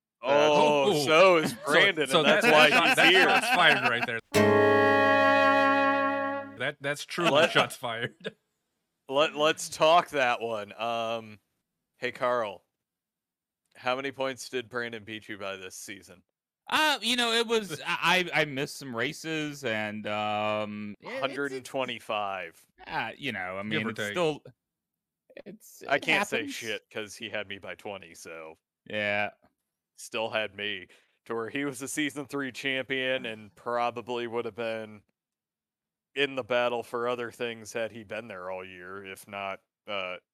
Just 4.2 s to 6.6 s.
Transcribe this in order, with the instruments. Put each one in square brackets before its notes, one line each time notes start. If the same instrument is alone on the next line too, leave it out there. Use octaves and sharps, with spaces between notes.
[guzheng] G#2 A3 C5 [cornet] C#4 [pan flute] D#5